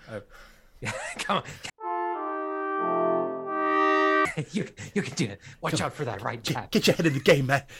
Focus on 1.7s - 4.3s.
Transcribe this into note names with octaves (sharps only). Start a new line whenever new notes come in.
F4 A4
D#4 G4
C3 F3 A3
D#4 G4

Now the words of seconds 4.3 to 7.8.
you you can do it. Watch out for that right Get, jab. get your head in the game, man.